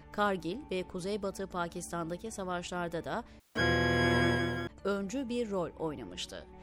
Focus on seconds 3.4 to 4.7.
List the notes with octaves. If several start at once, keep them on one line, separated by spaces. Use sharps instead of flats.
E2 B2 F3 G#6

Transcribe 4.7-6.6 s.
öncü bir rol oynamıştı.